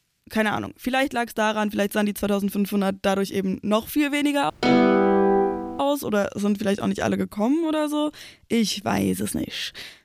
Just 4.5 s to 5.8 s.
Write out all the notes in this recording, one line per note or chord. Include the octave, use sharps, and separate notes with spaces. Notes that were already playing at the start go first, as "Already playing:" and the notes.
G3 B3 E4 G4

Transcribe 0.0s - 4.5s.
keine Ahnung, vielleicht lag es daran, vielleicht sahen die 2500 dadurch eben noch viel weniger